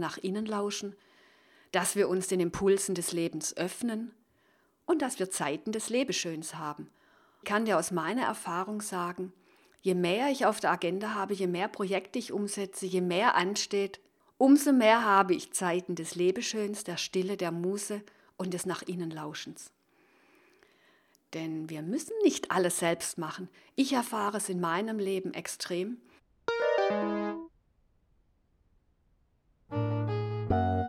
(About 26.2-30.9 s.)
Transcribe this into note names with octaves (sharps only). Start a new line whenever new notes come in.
A#4
B4 D5 D#5
G4
G#3
E4
A2 D4 A#4
G#4
F#2 A#3 F#5